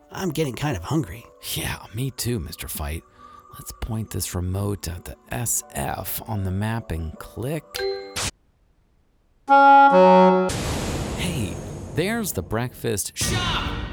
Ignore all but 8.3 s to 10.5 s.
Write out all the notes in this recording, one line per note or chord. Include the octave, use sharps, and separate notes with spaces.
C#4
F#3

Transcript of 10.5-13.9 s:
Hey, there's the breakfast shop!